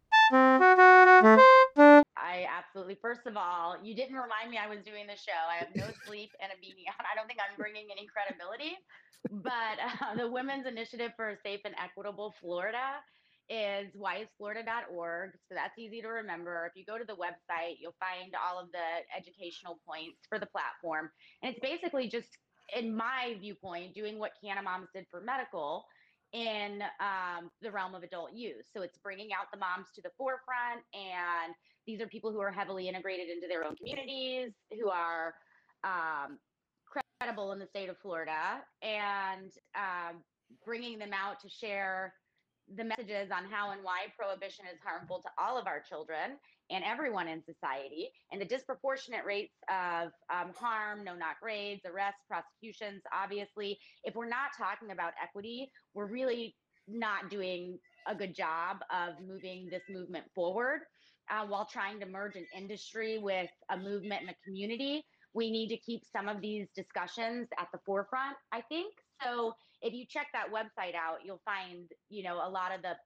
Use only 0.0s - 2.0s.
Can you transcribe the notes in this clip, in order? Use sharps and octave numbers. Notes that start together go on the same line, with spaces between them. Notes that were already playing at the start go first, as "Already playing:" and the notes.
A5
C4
F#4
F#4
F#4
A3
C5
D4